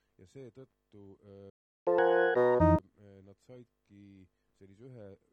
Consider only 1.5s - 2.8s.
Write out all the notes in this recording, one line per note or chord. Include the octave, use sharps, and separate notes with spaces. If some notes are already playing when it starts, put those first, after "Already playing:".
F3 A4
A#4 F#5 G#5
B2 A#5
F2 E3 D#4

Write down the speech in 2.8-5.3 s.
nad saidki sellise ühe